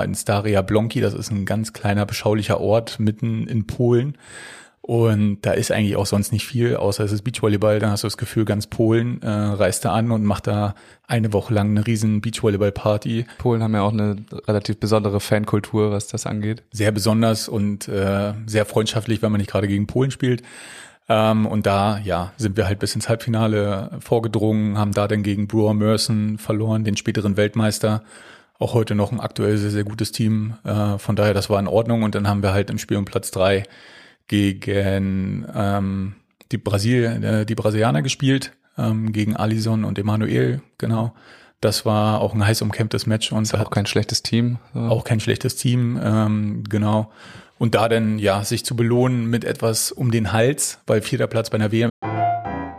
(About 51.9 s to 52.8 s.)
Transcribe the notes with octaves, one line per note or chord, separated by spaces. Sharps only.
A2 F3 G5
F5
E2 C#3 G3 G5